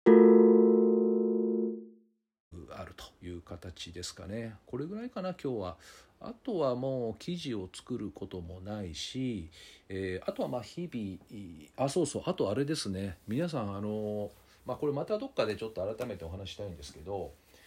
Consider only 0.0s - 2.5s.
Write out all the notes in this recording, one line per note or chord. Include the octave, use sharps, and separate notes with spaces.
A3 F4 F#4 A4 A#4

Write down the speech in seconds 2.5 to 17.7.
あるという形ですかね。これぐらいかな今日は。あとはもう記事を作ることもないし、えー、あとはまあ日々あそうそうあとあれですね。皆さんあのまあこれまたどっかでちょっと改めてお話したいんですけど